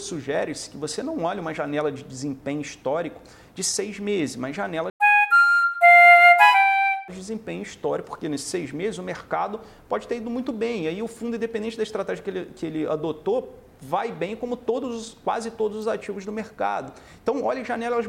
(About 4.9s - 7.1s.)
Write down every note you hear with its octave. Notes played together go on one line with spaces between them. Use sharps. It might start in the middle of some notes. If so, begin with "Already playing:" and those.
G#5
F6
F5
G#5 B5
G5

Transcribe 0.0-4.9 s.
sugere-se que você não olhe uma janela de desempenho histórico de seis meses, mas janela